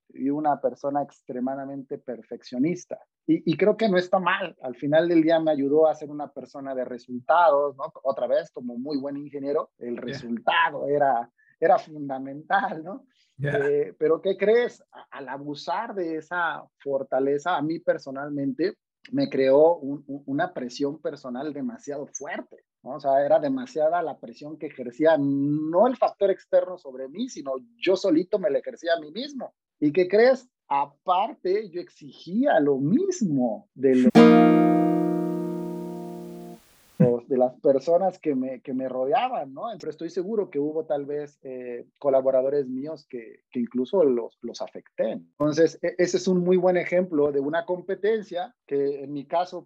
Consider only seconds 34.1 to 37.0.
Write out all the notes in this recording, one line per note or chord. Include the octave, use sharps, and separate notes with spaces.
F3 A#3 D#4 F4 B4 F5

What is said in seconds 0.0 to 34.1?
Y una persona extremadamente perfeccionista. Y, y, creo que no está mal. Al final del día me ayudó a ser una persona de resultados, ¿no? Otra vez, como muy buen ingeniero, el resultado era, era fundamental, ¿no? Eh, pero ¿qué crees? Al abusar de esa fortaleza, a mí personalmente me creó una presión personal demasiado fuerte. ¿no? O sea, era demasiada la presión que ejercía, no el factor externo sobre mí, sino yo solito me la ejercía a mí mismo. ¿Y qué crees? Aparte, yo exigía lo mismo de,